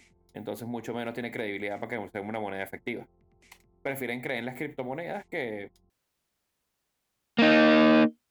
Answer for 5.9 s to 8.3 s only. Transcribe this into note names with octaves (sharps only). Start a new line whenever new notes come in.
A#3 D#4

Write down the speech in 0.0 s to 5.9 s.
entonces mucho menos tiene credibilidad para que sea una moneda efectiva. Prefieren creer en las criptomonedas que,